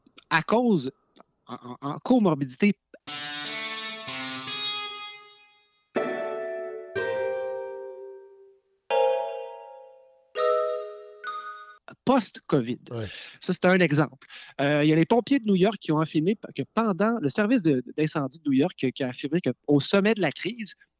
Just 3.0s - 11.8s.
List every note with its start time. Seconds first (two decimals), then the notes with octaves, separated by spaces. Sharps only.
3.08 D3
3.45 A3
4.08 C3
4.48 G#4
5.96 F#4 A4 D5 E5
6.96 G4 A#4 C5
8.90 A#4 C5 C#5 E5 G#5 A#5
10.35 G#4 B4 D#5 D#6 E6
11.24 D#6 F#6